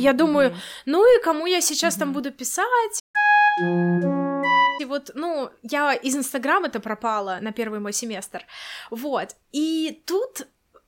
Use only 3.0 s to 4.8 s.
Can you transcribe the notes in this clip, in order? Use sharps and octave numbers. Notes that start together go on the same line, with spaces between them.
G#5
F3
C#4
B5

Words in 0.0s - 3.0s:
И я думаю, mm-hmm. ну и кому я сейчас mm-hmm. там буду писать?